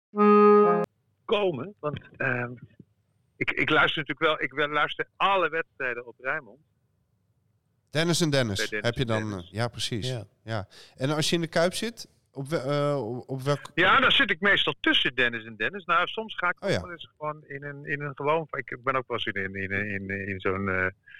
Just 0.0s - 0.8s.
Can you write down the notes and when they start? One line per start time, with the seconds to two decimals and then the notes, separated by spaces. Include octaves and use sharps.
0.16 G#3
0.65 F3